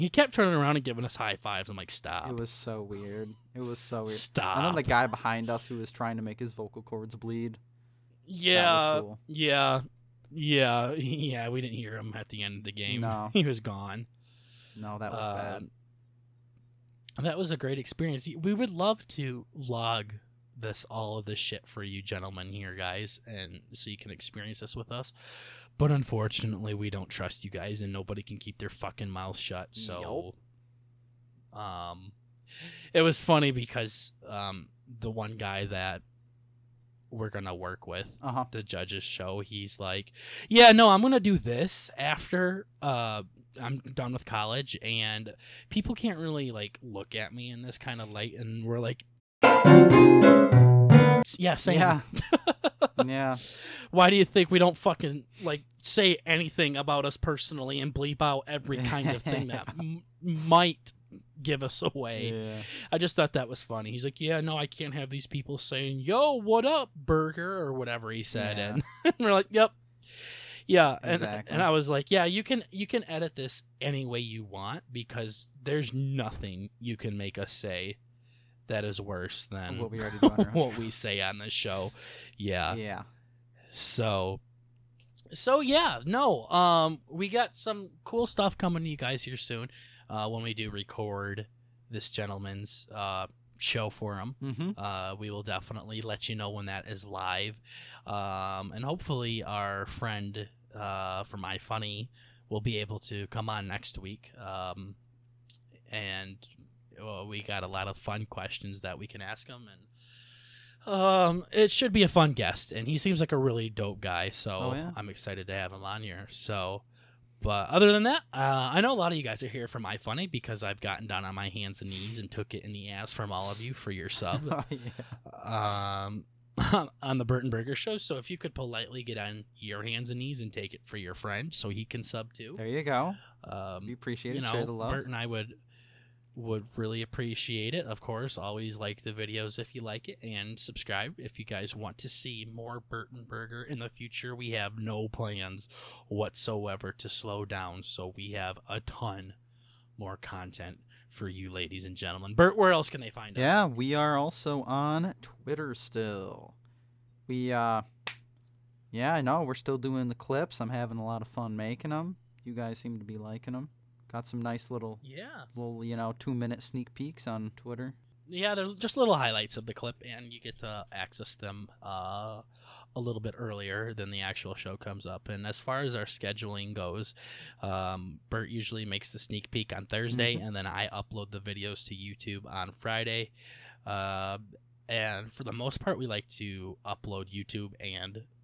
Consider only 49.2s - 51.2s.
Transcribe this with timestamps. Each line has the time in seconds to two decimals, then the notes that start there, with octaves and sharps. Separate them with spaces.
49.43 A#4 C5 F5 A5 B5
49.65 D3 F3 F#3 C4 F4 F#4
49.90 C3 D#4 F4 G#4
50.21 G#3 C#4 B4 C5 E5
50.52 B2
50.90 D3 A#3 B3